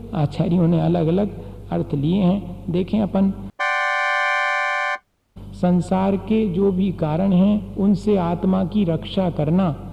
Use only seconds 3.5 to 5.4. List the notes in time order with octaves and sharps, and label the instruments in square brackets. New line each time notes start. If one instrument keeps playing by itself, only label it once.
[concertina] D5 F#5 G5 C6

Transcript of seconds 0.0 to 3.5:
आचार्यों ने अलग अलग अर्थ लिए हैं। देखें अपन,